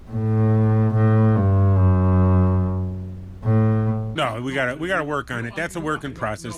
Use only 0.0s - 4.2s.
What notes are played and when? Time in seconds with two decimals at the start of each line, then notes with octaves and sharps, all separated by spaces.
0.11 A2
0.95 A2
1.36 G2
1.78 F#2
3.45 A2